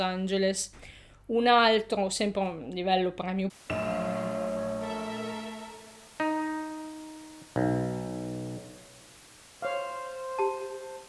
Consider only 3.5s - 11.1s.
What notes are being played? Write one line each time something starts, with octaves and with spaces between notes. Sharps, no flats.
A#1 F3 F#3 A3 F4 C#5 E7
A4 A#4 E5
D#4
B1
C5 C#5 F5
G4 A5